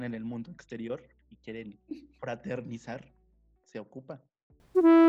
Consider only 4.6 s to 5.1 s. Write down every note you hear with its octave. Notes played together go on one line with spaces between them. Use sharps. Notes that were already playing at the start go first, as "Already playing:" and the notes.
F#4
E4